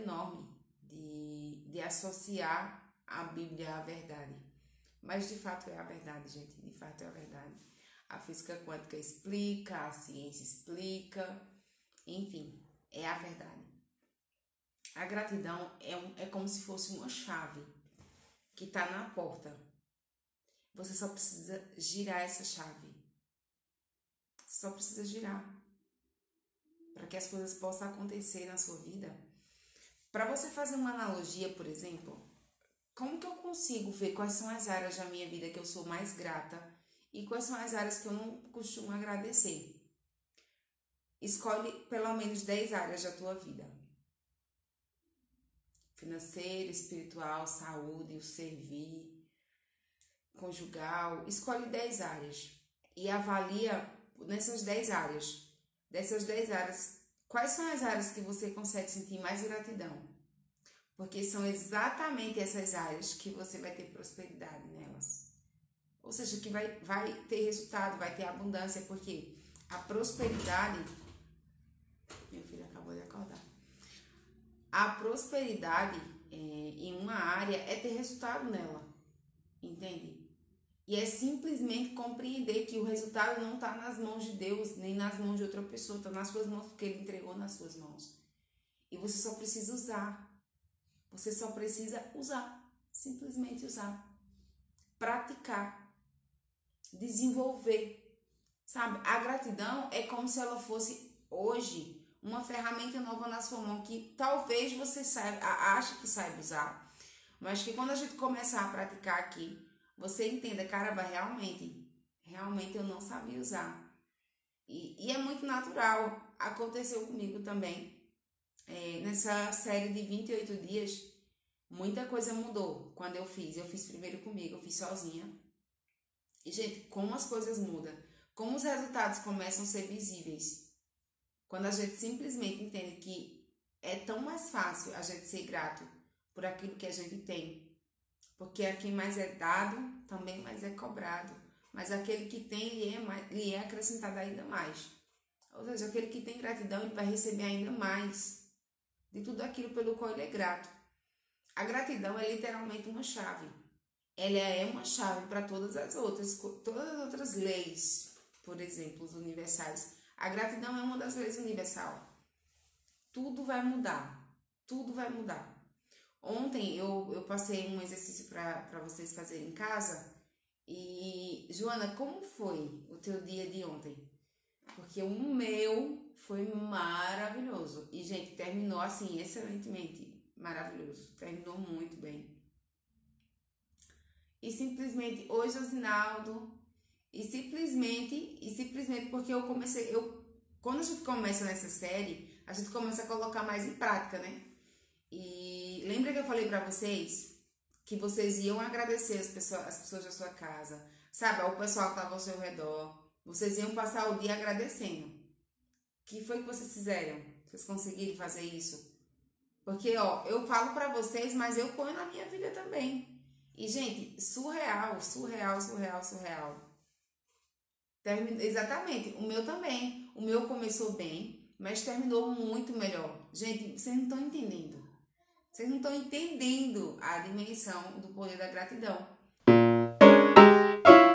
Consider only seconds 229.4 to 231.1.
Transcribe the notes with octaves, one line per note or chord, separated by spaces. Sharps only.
A#2
G#3 C#4 D4 A#4 C#5
G#3 G4 A#5 E6
E4 F4 C#5 E5 F5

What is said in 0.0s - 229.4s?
enorme de, de associar a Bíblia à verdade. Mas de fato é a verdade, gente, de fato é a verdade. A física quântica explica, a ciência explica, enfim, é a verdade. A gratidão é, um, é como se fosse uma chave que está na porta. Você só precisa girar essa chave só precisa girar para que as coisas possam acontecer na sua vida. Para você fazer uma analogia, por exemplo, como que eu consigo ver quais são as áreas da minha vida que eu sou mais grata e quais são as áreas que eu não costumo agradecer? Escolhe pelo menos 10 áreas da tua vida. Financeiro, espiritual, saúde, o servir, conjugal. Escolhe 10 áreas e avalia nessas 10 áreas. Dessas 10 áreas, quais são as áreas que você consegue sentir mais gratidão? Porque são exatamente essas áreas que você vai ter prosperidade nelas. Ou seja, que vai, vai ter resultado, vai ter abundância, porque a prosperidade. Meu filho acabou de acordar. A prosperidade é, em uma área é ter resultado nela. Entende? E é simplesmente compreender que o resultado não está nas mãos de Deus, nem nas mãos de outra pessoa, está nas suas mãos, porque Ele entregou nas suas mãos. E você só precisa usar. Você só precisa usar. Simplesmente usar. Praticar. Desenvolver. Sabe? A gratidão é como se ela fosse hoje uma ferramenta nova na sua mão que talvez você saiba, ache que saiba usar, mas que quando a gente começar a praticar aqui, você entenda, caramba, realmente, realmente eu não sabia usar. E, e é muito natural, aconteceu comigo também. É, nessa série de 28 dias, muita coisa mudou quando eu fiz. Eu fiz primeiro comigo, eu fiz sozinha. E, gente, como as coisas mudam, como os resultados começam a ser visíveis. Quando a gente simplesmente entende que é tão mais fácil a gente ser grato por aquilo que a gente tem porque a quem mais é dado, também mais é cobrado. Mas aquele que tem, lhe é, mais, lhe é acrescentado ainda mais. Ou seja, aquele que tem gratidão, ele vai receber ainda mais de tudo aquilo pelo qual ele é grato. A gratidão é literalmente uma chave. Ela é uma chave para todas as outras, todas as outras leis, por exemplo, os universais. A gratidão é uma das leis universal. Tudo vai mudar. Tudo vai mudar. Ontem eu, eu passei um exercício para vocês fazerem em casa. E, Joana, como foi o teu dia de ontem? Porque o meu foi maravilhoso. E, gente, terminou assim, excelentemente maravilhoso. Terminou muito bem. E simplesmente, hoje, Osinaldo, e simplesmente, e simplesmente porque eu comecei, eu, quando a gente começa nessa série, a gente começa a colocar mais em prática, né? E lembra que eu falei para vocês que vocês iam agradecer as pessoas, as pessoas da sua casa, sabe? O pessoal que estava ao seu redor. Vocês iam passar o dia agradecendo. Que foi que vocês fizeram? Vocês conseguiram fazer isso? Porque, ó, eu falo para vocês, mas eu ponho na minha vida também. E, gente, surreal, surreal, surreal, surreal. Termin... Exatamente, o meu também. O meu começou bem, mas terminou muito melhor. Gente, vocês não estão entendendo. Vocês não estão entendendo a dimensão do poder da gratidão,